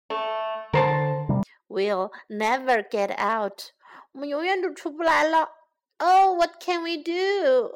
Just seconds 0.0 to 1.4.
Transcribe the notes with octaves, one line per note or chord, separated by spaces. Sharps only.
A3
D3 A#4 C5 A5
C3 G3